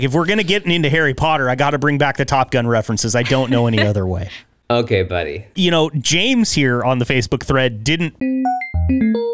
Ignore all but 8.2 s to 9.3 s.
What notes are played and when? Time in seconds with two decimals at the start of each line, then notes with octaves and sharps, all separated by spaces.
8.21 C4
8.45 F#5
8.61 C7
8.74 E2
8.89 C4
9.01 A3
9.15 A#4